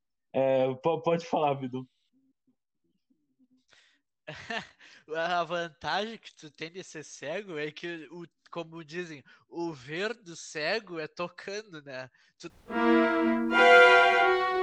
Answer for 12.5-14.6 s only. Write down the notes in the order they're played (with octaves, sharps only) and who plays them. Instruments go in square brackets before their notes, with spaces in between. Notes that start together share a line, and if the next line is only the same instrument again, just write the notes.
[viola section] A#3 E4
F#4 B4 F5 G5
F#4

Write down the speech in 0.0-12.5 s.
É, pode falar, Vidu. A vantagem que tu tem de ser cego é que, o, como dizem, o ver do cego é tocando, né? Tu